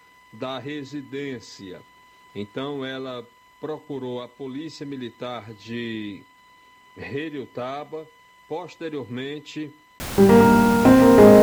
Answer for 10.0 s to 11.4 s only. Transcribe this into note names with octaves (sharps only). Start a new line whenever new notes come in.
G3
A#3
A#3
C4
A#3
G#3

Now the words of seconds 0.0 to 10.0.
da residência. Então ela procurou a polícia militar de Heriutaba Posteriormente,